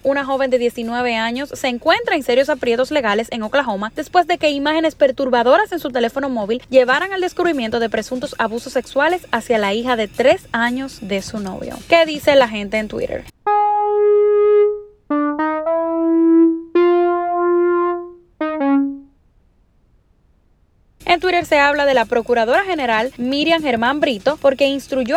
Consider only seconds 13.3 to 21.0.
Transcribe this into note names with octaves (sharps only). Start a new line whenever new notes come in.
G#4
D4
D#4
E4
F4
D#4
C#4